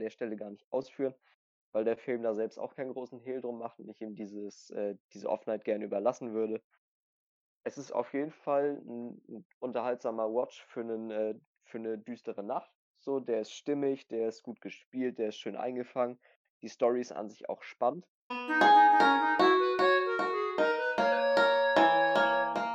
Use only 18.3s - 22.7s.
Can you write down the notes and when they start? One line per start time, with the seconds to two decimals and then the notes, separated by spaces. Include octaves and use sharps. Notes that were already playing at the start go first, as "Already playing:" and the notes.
Already playing: B3
18.48 D#4
18.61 G#4
18.74 D#4
18.91 D#4
19.00 C#4 A#4
19.20 D#4
19.39 E4 F#4
19.59 B4
19.79 F#4 C#5
20.06 A#4
20.19 F#4
20.31 G#4
20.57 D#4 A#4
20.78 B4
20.98 A#3 C#5
21.12 B4
21.17 C#5
21.37 A#4
21.76 E3
22.15 A#3
22.56 A#3